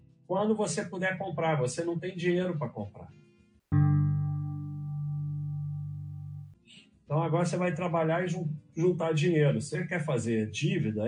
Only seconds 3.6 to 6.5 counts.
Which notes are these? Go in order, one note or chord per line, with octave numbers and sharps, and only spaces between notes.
G2 D3